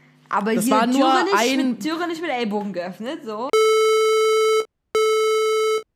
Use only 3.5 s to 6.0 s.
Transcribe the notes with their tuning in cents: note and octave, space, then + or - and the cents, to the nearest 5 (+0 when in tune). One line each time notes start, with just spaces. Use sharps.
A4 -10
A4 -15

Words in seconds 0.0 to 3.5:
aber Das hier war nur Türe, nicht ein- mit, Türe nicht mit Ellbogen geöffnet, so.